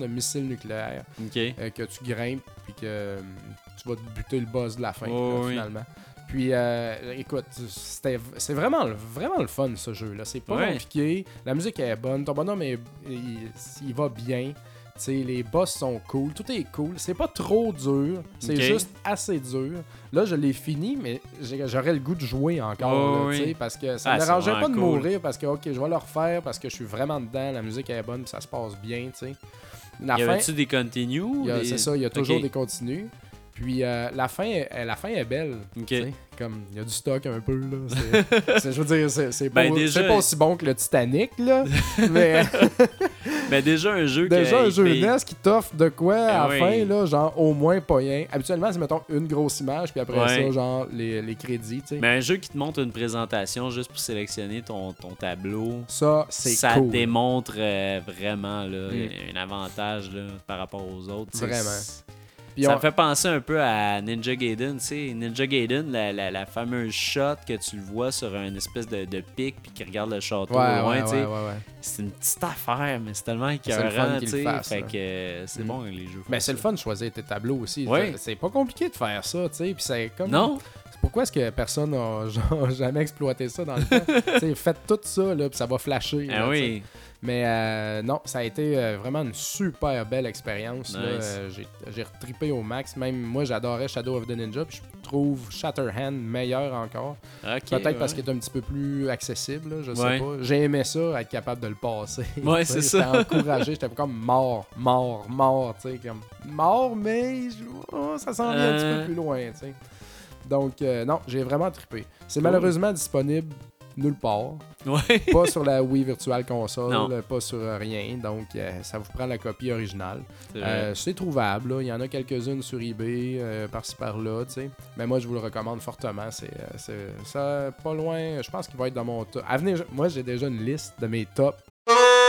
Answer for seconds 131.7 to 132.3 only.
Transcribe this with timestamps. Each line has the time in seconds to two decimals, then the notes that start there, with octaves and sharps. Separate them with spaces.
131.88 A#3
131.95 B3